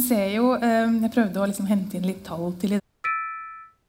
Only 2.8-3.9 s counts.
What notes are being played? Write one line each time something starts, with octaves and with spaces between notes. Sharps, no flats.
E6 A6 B6 D7 D#7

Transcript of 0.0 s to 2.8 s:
ser jo, um, Jeg prøvde å liksom hente inn litt tall til i